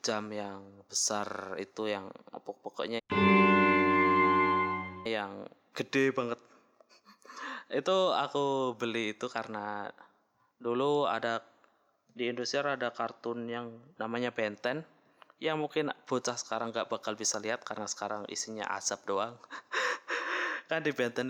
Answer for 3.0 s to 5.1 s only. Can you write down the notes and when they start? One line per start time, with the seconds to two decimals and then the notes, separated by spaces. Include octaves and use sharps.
3.11 F#2 G3 D4 A4 C6